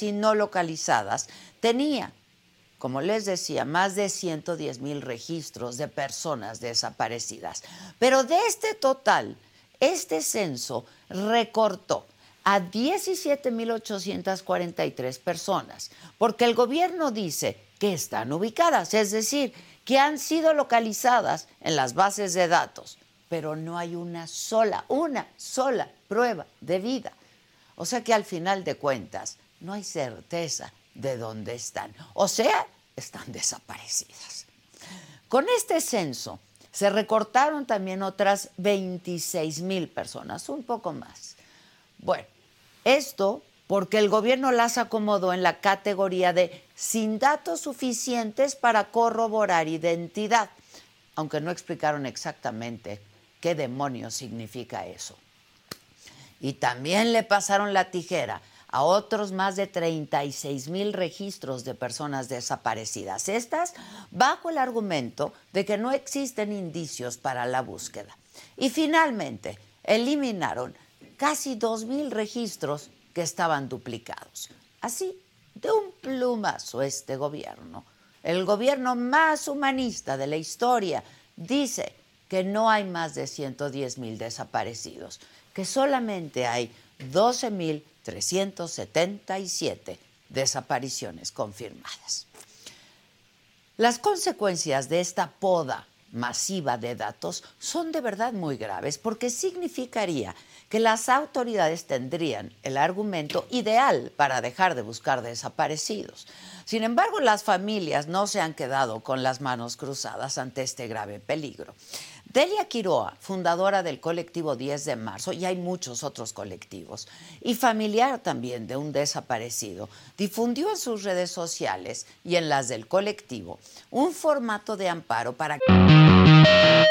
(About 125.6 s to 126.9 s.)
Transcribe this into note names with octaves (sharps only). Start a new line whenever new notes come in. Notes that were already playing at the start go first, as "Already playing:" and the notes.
Already playing: C5
F#2
D#3
F#2
D#3
F#2 D#5
E3